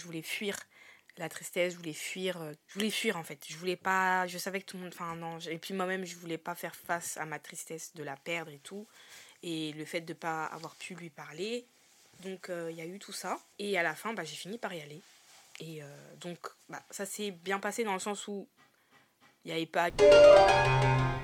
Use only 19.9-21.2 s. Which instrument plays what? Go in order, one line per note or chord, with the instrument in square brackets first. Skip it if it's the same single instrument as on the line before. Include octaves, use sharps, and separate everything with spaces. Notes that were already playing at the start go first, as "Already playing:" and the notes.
[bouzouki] D4 G#4
A#4
F4
D#5
G3 G5
C3 G#5
C3
C3
F3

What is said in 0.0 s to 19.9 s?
voulais fuir la tristesse, je voulais fuir, euh, je voulais fuir en fait. Je voulais pas, je savais que tout le monde, enfin non, et puis moi-même je voulais pas faire face à ma tristesse de la perdre et tout, et le fait de pas avoir pu lui parler. Donc euh, il y a eu tout ça, et à la fin bah, j'ai fini par y aller. Et euh, donc bah, ça s'est bien passé dans le sens où il n'y avait pas